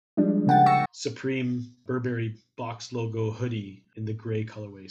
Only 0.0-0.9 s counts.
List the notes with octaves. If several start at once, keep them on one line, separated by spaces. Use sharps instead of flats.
F3 G3 G#3 D4
C#3 A#3 F#5 G5 A6
C#6 E6 A#6 C#7